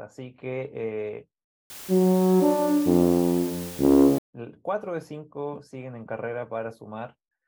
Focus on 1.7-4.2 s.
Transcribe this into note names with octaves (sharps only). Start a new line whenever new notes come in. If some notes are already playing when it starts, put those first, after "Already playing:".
F#3
D4
F2
C#2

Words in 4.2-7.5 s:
4 eh, de 5 siguen en carrera para sumar